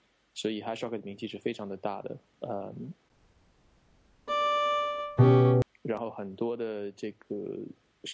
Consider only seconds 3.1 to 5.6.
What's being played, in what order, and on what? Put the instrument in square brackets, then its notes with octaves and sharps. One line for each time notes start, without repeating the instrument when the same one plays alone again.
[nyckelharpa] D5
[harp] B2 [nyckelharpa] C#4 G4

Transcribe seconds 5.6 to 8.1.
然后很多的这个